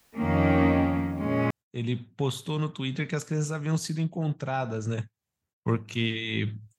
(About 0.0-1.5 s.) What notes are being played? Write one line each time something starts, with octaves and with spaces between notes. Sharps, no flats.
F2 D#3 A#3 C#4
A#2 G#3 C#4